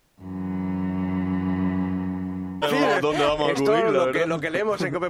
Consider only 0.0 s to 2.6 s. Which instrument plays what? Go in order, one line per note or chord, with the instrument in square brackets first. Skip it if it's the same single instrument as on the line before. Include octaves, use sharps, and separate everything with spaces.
[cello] F#2 E3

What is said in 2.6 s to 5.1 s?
dónde vamos a la lo que, lo que leemos en